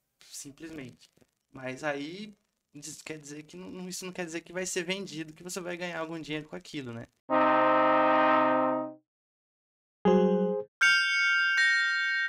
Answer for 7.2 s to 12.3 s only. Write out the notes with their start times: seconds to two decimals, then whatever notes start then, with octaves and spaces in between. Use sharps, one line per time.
7.30 C3 C4 D#4
10.05 F#3 G3 F#4 G#4 C5
10.81 F6 G6 C#7 F7
11.57 G6 A#6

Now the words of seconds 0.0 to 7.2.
Simplesmente. Mas aí isso quer dizer que não, isso não quer dizer que vai ser vendido, que você vai ganhar algum dinheiro com aquilo, né?